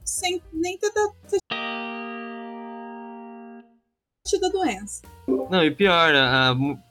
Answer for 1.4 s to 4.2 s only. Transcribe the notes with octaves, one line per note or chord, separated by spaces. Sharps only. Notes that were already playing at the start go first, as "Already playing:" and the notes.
A#3 G4 D#5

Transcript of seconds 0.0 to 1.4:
sem nem ter, ter